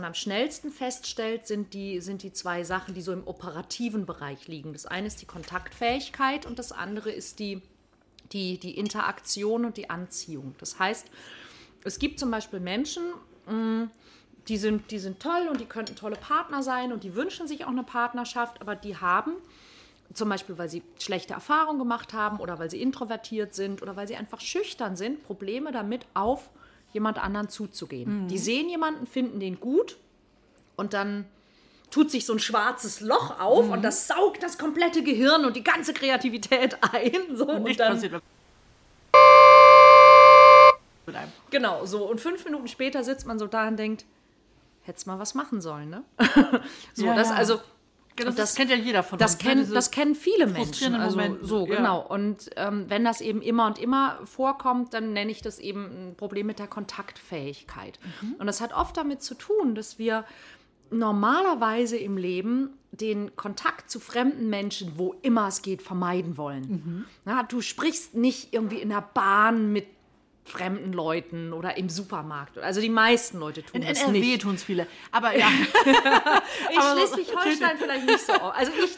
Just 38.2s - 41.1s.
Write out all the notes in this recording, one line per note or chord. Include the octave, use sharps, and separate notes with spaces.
C5 D5